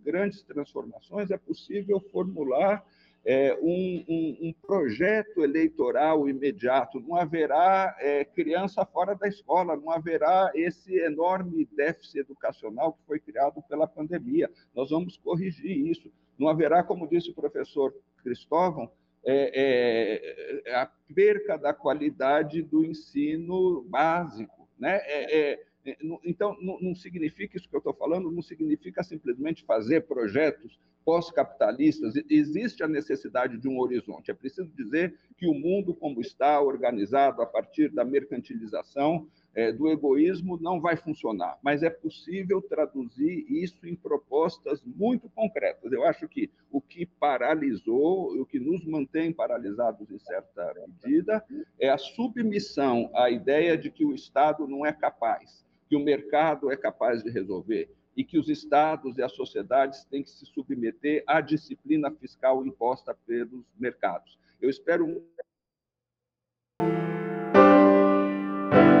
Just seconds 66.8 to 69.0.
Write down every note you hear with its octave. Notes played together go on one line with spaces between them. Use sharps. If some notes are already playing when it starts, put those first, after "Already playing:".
Already playing: E3 G3 F4 A4
G3 D4 G4 C5
D3 G3 B3 E4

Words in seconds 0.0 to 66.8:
grandes transformações, é possível formular é, um, um, um, projeto eleitoral imediato, não haverá é, criança fora da escola, não haverá esse enorme déficit educacional que foi criado pela pandemia. Nós vamos corrigir isso. Não haverá, como disse o professor Cristóvão, é, é a perca da qualidade do ensino básico. Né? É, é, então, não, não significa isso que eu estou falando, não significa simplesmente fazer projetos pós-capitalistas, existe a necessidade de um horizonte. É preciso dizer que o mundo, como está organizado a partir da mercantilização, é, do egoísmo, não vai funcionar. Mas é possível traduzir isso em propostas muito concretas. Eu acho que o que paralisou, o que nos mantém paralisados em certa medida, é a submissão à ideia de que o Estado não é capaz, que o mercado é capaz de resolver e que os estados e as sociedades têm que se submeter à disciplina fiscal imposta pelos mercados. Eu espero.